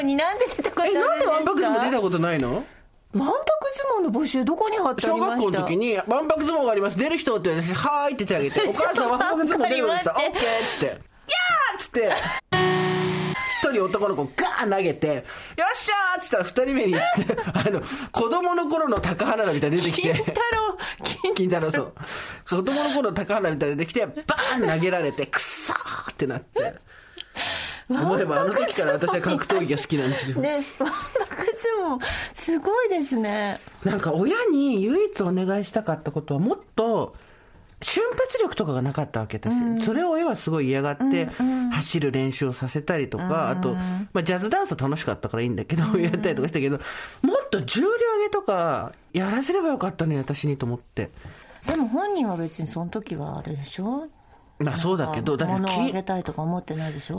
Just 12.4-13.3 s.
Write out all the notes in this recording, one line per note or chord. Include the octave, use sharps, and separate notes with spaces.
D#3 F#3 F#4